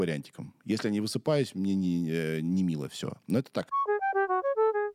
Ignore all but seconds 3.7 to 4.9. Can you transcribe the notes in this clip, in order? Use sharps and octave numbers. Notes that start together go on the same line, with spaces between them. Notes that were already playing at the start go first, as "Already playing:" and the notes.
C#6
G#4
G5
G4
F#4
C#5
A4
G#4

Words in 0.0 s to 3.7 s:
вариантикам. Если я не высыпаюсь, мне не, э, не мило все. Но это так,